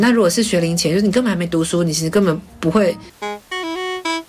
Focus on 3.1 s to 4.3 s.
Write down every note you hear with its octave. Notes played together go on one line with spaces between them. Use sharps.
G#3
F#4
E4
F#4
E4